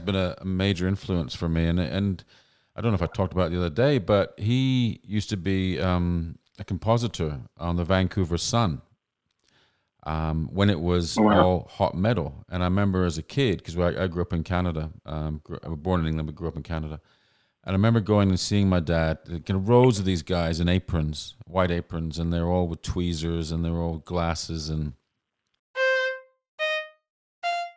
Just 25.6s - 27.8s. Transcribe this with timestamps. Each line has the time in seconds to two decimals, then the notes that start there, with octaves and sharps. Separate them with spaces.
25.77 C5
26.60 D#5
27.43 F5